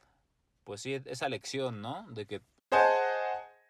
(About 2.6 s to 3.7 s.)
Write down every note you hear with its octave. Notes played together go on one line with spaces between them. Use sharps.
G#4 C5 D#5 F#5 G#5 A5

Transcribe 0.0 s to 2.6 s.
pues sí, esa lección, ¿no? De que